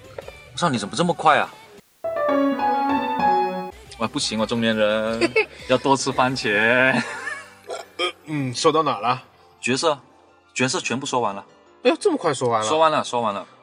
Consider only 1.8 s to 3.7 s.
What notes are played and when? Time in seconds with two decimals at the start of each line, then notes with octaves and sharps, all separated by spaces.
2.04 E5
2.16 D5
2.28 C#4 C#5
2.52 B3
2.59 G#5
2.74 C#4
2.89 A5
2.97 B3
3.19 F#3 G#5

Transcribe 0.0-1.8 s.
我操，你怎么这么快啊？